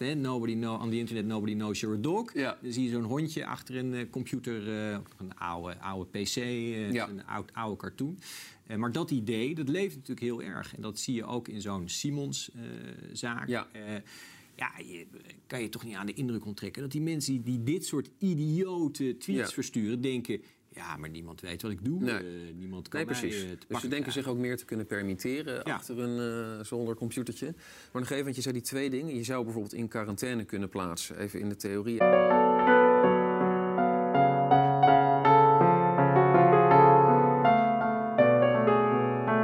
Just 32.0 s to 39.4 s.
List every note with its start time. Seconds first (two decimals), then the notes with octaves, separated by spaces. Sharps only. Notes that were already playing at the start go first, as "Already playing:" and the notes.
Already playing: F#3 B3 D5 F5
32.13 C#5
32.30 B3 A4
32.59 A4
32.67 B3 B4
33.03 F#3 C#5
33.41 F#3
33.78 B3 F5
34.14 C#3 F5
34.51 C#3 F#5
34.83 F#5
34.87 C#3 F5
35.24 C#3 A4
35.61 F3
35.98 C#3
36.16 F#4
36.34 F3 F4
36.52 G#4
36.71 C#3 A4
37.08 B3
37.44 A3 F5
37.81 A3 F5
38.18 B2 D5
38.42 C#5
38.54 A3
38.67 G#4
38.92 B2
39.27 A3